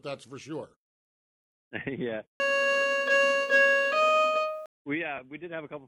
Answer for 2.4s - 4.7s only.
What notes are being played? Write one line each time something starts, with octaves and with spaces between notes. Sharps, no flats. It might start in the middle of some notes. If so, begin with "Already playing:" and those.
Already playing: C#5
C#5
C#5
D#5